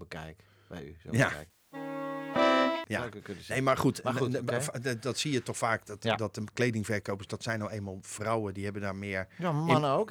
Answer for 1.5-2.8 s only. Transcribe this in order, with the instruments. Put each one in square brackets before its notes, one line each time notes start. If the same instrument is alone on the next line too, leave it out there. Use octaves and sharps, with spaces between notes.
[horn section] D#3 C#4
[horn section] B2 G4 D5 [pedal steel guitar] C4 [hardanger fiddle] E4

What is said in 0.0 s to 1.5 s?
bekijk. Bij u zo Ja, bekijk.